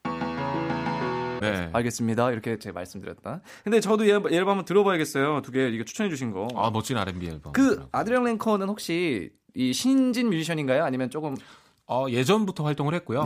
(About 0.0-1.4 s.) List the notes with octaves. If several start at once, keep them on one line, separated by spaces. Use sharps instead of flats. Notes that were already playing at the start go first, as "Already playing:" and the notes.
E2 C#6
E2
C#3
E3
E2
E2
B2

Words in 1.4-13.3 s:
네. 알겠습니다. 이렇게 제가 말씀드렸다. 근데 저도 앨범, 앨범 한번 들어봐야겠어요. 두 개 이거 추천해 주신 거. 아, 멋진 R&B 앨범. 그 아드리안 랭커는 혹시 이 신진 뮤지션인가요? 아니면 조금 어, 예전부터 활동을 했고요.